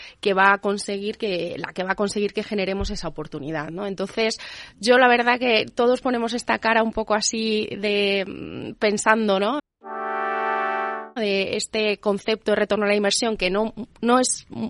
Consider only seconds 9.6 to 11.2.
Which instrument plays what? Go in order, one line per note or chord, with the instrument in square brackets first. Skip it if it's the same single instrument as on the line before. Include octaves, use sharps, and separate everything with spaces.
[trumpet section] A3 D4 F#4 G4 A4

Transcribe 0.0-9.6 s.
que va a conseguir que la que va a conseguir que generemos esa oportunidad, ¿no? Entonces, yo la verdad que todos ponemos esta cara un poco así de mm, pensando, ¿no?